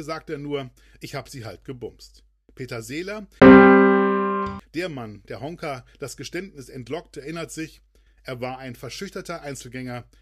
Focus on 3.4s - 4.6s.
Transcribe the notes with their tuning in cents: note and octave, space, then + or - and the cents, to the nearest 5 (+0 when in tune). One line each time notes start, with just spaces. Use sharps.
G3 +10 C4 +0